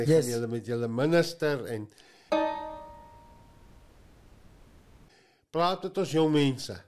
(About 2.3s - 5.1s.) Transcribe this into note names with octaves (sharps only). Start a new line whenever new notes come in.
D#4 D5 A5